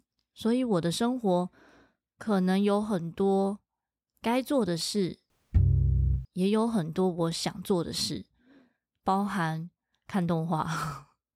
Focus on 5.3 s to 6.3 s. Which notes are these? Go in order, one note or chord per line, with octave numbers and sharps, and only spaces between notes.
C2 F#2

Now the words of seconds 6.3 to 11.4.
也有很多我想做的事，包含看动画。